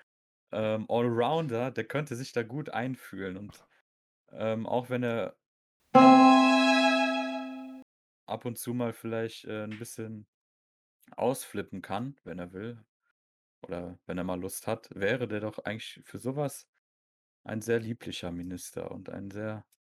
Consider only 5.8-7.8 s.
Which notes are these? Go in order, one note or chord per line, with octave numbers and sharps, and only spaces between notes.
C4 E5 G#5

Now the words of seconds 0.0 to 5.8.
ähm, Allrounder, der könnte sich da gut einfühlen. Und ähm, auch wenn er